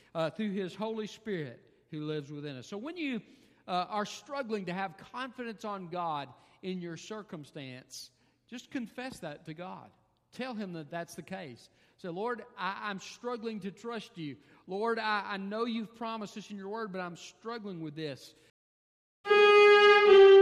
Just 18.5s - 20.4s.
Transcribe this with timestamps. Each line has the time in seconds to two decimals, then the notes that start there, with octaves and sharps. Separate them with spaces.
19.27 G#4
20.07 G4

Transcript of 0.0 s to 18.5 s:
uh, through his Holy Spirit who lives within us. So when you uh, are struggling to have confidence on God in your circumstance, just confess that to God. Tell him that that's the case. Say, Lord, I, am struggling to trust you. Lord, I, I, know you've promised this in your word, but I'm struggling with this.